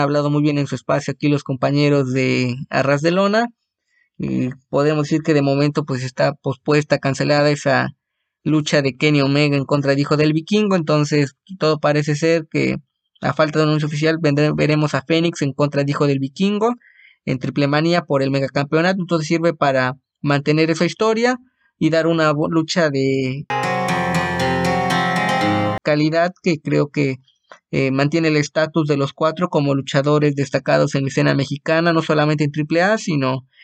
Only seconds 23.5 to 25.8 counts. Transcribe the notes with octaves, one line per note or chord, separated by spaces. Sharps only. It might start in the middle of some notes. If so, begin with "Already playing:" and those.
Already playing: C3 G#4 A#4 C5
F#3
F2
F2
C3
F#3
F3 C4
G#3
C4
G#2